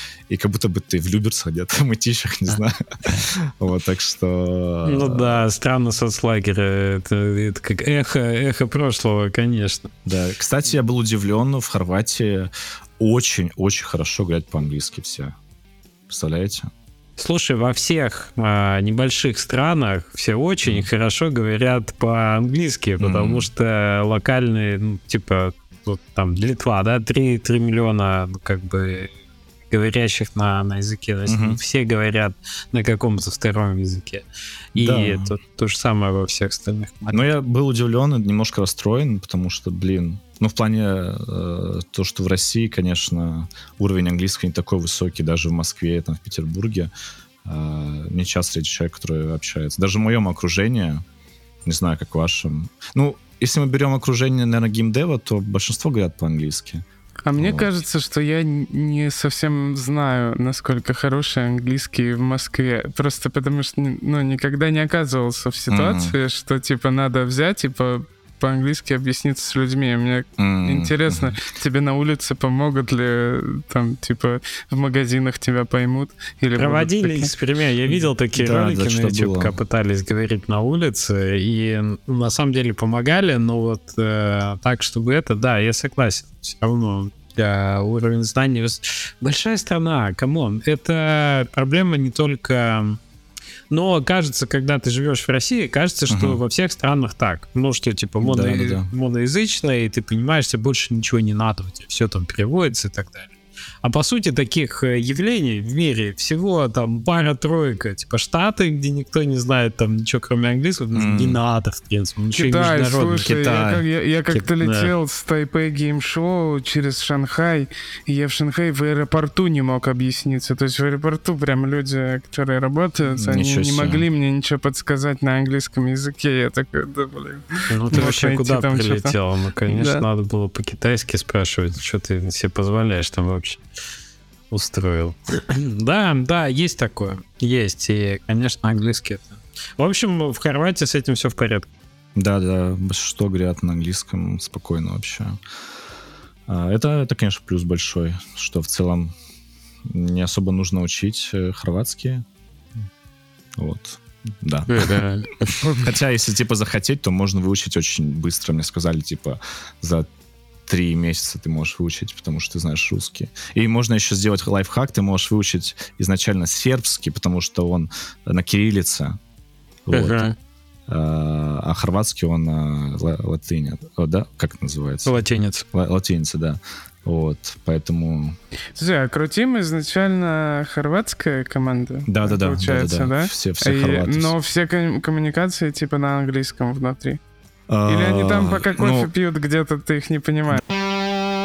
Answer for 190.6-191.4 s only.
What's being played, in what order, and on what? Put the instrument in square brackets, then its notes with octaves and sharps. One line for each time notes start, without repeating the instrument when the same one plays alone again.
[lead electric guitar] G3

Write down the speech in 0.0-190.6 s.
И как будто бы ты в Люберцах где-то, в Мытищах, не знаю. Вот, так что... Ну да, странно соцлагеря. Это, это как эхо, эхо прошлого, конечно. Да, кстати, я был удивлен, в Хорватии очень-очень хорошо говорят по-английски все. Представляете? Слушай, во всех а, небольших странах все очень mm. хорошо говорят по-английски, потому mm. что локальные, ну, типа, вот там Литва, да, 3, 3 миллиона, ну, как бы говорящих на, на языке. То есть mm-hmm. все говорят на каком-то втором языке. И да. это то же самое во всех остальных. Но я был удивлен и немножко расстроен, потому что, блин, ну, в плане э, то, что в России, конечно, уровень английского не такой высокий, даже в Москве, там, в Петербурге. Э, не часто встретишь человека, который общается. Даже в моем окружении, не знаю, как в вашем. Ну, если мы берем окружение, наверное, геймдева, то большинство говорят по-английски. А мне вот. кажется, что я не совсем знаю, насколько хороший английский в Москве. Просто потому что ну, никогда не оказывался в ситуации, mm-hmm. что типа надо взять и по по-английски объясниться с людьми. Мне mm-hmm. интересно, тебе на улице помогут ли там, типа, в магазинах тебя поймут? Или Проводили эксперимент. Я видел такие да, ролики на YouTube, как пытались говорить на улице, и на самом деле помогали, но вот э, так, чтобы это, да, я согласен. Все равно для уровень знаний. Большая страна, come on, это проблема не только но кажется, когда ты живешь в России, кажется, что uh-huh. во всех странах так. Ну, что типа моно... да, да, да. моноязычно, и ты понимаешь, тебе больше ничего не надо, у тебя все там переводится и так далее. А по сути таких э, явлений в мире всего там пара-тройка. Типа Штаты, где никто не знает там ничего кроме английского, mm. не надо, в принципе. Ничего Китай, слушай, Китай. я, я, я как-то Кит... летел да. с Тайпей Гейм Шоу через Шанхай, и я в Шанхае в аэропорту не мог объясниться. То есть в аэропорту прям люди, которые работают, ничего они себе. не могли мне ничего подсказать на английском языке. Я такой, да блин. Ну ты вообще куда прилетел? Ну, конечно, да. надо было по-китайски спрашивать, что ты себе позволяешь там вообще устроил. да, да, есть такое. Есть. И, конечно, английский это. В общем, в Хорватии с этим все в порядке. Да, да, что говорят на английском спокойно вообще. А, это, это, конечно, плюс большой, что в целом не особо нужно учить э, хорватский. Вот. Да. Хотя, если, типа, захотеть, то можно выучить очень быстро. Мне сказали, типа, за три месяца ты можешь выучить, потому что ты знаешь русский. И можно еще сделать лайфхак, ты можешь выучить изначально сербский, потому что он на кириллице. Вот. Ага. А, а хорватский он на латыни, да? Как называется? Латинец. Латиница, да. Вот, поэтому... Слушай, а Крутим изначально хорватская команда? Да, да, да. Получается, да? да, да. Все, все хорваты. Но все коммуникации типа на английском внутри. Или они там пока кофе ну, пьют где-то, ты их не понимаешь?